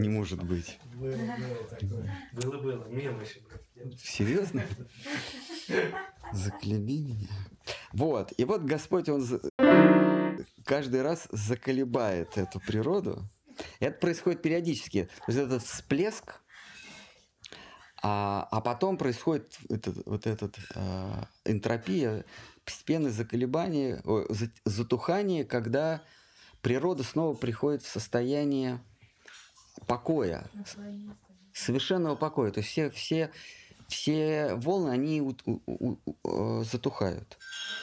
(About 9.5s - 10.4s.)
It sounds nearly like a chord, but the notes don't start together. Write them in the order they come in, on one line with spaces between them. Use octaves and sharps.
C4 D4 E4 F#3 D#3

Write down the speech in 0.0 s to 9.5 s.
Не может быть. Было, было такое. Было-было. Мем еще был. Серьезно? Заколеби меня. Вот. И вот Господь, Он